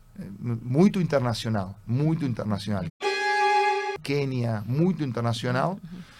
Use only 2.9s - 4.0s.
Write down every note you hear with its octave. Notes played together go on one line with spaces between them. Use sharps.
G4 G#4 G#5